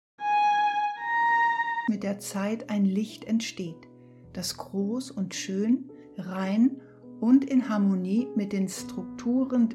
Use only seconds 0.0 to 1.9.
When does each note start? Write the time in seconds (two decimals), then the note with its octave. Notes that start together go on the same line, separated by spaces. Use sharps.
0.22 G#5
1.02 A#5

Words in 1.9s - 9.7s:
mit der Zeit ein Licht entsteht, das groß und schön, rein und in Harmonie mit den Strukturen